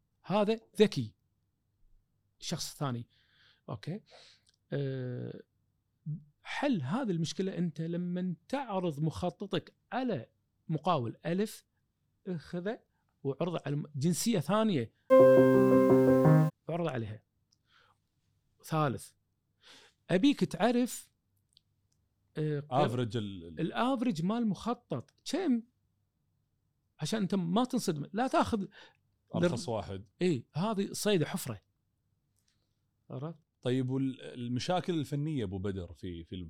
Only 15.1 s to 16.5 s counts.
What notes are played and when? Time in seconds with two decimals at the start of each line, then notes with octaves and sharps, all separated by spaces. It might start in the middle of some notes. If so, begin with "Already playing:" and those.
Already playing: C4 C5
15.20 C3
15.37 C3
15.54 G3
15.71 C4
15.90 C3
16.07 C4
16.25 D#3